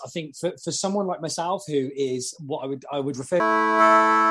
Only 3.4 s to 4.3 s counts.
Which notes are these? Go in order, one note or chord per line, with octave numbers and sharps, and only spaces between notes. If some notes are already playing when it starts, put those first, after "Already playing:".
Already playing: A3 E4
A4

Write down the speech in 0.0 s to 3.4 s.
I think for, for someone like myself, who is what I would I would refer